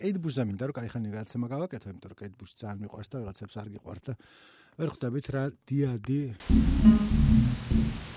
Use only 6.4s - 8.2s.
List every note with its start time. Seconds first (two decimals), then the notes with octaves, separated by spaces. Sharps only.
6.50 C4
6.67 C#4
6.78 A3
6.85 G#3
7.10 C#3
7.19 C3
7.28 B2
7.71 A#2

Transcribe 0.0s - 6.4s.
კეიტ ბუშზე მინდა რომ кайხანი რაღაცემა გავაკეთო, იმიტომ რომ კეიტ ბუში ძალიან მიყვარს და რაღაცებს არ გიყვარს და ვერ ხვდებით რა დიადი